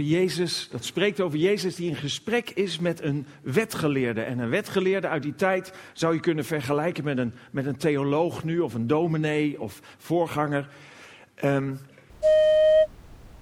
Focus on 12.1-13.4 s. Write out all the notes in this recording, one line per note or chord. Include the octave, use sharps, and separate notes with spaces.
D#5